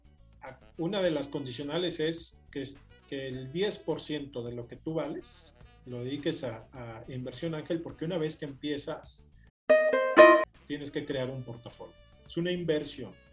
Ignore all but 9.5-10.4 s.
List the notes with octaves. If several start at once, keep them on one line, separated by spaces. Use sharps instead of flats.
D#5
C5
E4 F4 D#5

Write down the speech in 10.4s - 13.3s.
tienes que crear un portafolio. Es una inversión,